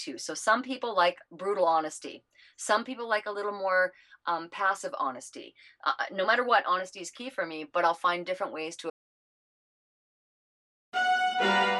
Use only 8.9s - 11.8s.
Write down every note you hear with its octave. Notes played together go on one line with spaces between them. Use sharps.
F#5
G3 B4 F5 F#5 A#5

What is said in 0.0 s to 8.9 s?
to. So some people like brutal honesty. Some people like a little more um, passive honesty. Uh, no matter what, honesty is key for me, but I'll find different ways to